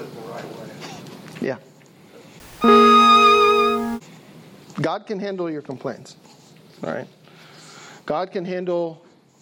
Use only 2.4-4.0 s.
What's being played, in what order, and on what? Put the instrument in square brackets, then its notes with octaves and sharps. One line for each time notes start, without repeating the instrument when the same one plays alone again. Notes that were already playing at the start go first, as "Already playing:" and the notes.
[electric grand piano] A#3 G#4 [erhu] D#6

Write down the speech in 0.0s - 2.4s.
it the right way. Yeah.